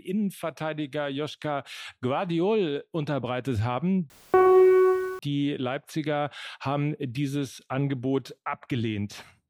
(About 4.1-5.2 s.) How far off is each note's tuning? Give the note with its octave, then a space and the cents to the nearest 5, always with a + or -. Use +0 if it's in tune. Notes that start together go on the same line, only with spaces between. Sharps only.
F#4 +10